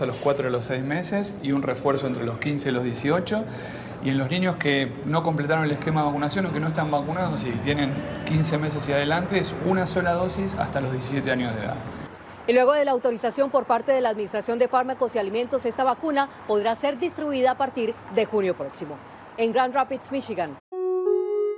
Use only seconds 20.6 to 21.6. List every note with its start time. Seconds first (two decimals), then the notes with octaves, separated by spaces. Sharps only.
20.72 F#4
21.06 G#4